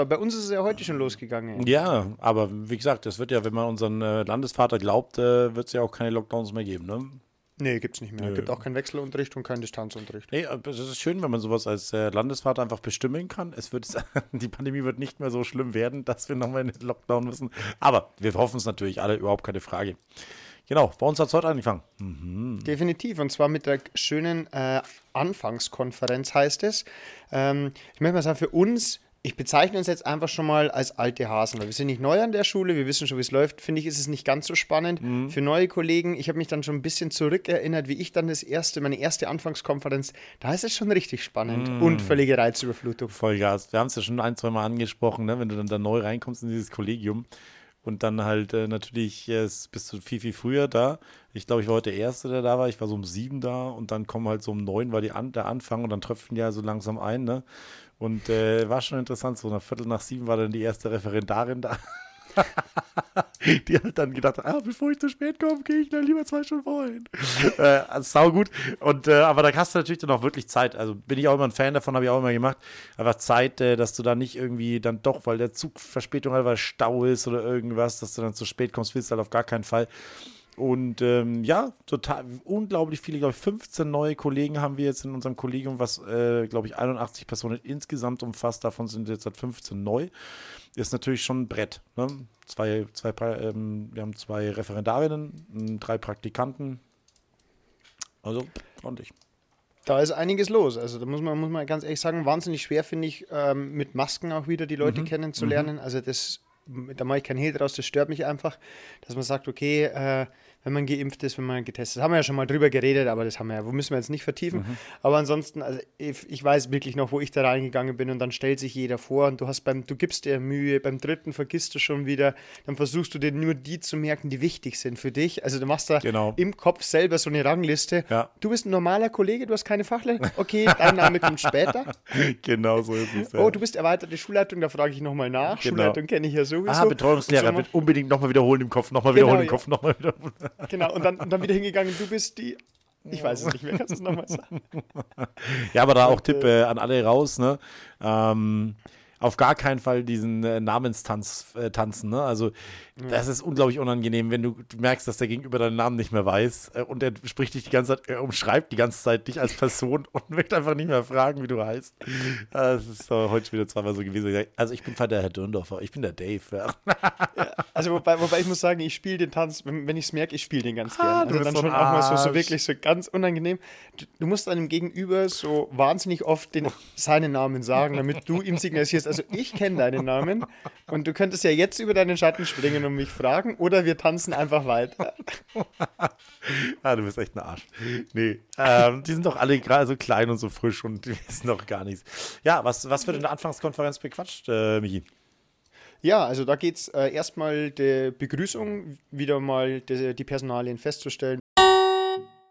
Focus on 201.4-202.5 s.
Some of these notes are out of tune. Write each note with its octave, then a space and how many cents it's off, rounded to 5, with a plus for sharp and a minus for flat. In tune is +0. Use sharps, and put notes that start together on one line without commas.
F#4 +45 A#5 -10